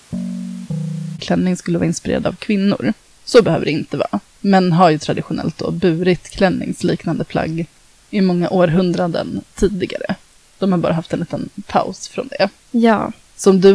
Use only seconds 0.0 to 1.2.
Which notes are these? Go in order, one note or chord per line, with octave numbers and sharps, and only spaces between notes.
F#3 A#3
D#3 F#3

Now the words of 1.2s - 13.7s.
klänning skulle vara inspirerade av kvinnor. Så behöver det inte vara. Män har ju traditionellt då burit klänningsliknande plagg i många århundraden tidigare. De har bara haft en liten paus från det. ja. Som du